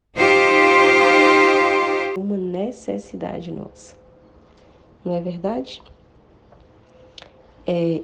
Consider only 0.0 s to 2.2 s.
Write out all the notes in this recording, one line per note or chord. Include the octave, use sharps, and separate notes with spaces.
D#4 F4 G4 C5